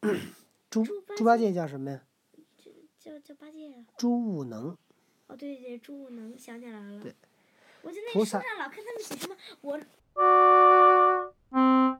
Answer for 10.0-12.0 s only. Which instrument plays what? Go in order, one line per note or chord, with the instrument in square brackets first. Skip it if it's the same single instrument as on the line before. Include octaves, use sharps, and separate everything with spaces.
[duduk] F#4 [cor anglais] D5
[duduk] C4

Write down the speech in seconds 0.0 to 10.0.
猪猪八戒叫什么呀？叫叫八戒啊。猪悟能。哦，对对对，猪悟能想起来了。对。我就那书上老看他们写什么，我